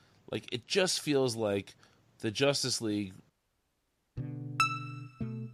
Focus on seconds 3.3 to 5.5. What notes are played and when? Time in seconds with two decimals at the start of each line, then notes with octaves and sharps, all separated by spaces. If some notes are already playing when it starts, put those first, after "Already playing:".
4.17 B2 D3
4.60 E6
5.20 B2 A3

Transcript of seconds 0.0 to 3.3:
Like it just feels like the Justice League